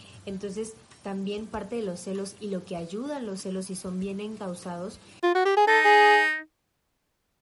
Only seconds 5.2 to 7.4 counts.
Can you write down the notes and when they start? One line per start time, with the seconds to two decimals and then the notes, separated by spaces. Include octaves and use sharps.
5.23 F4
5.35 F#4
5.45 G4
5.57 G#4
5.67 D#4 A4
5.85 G#4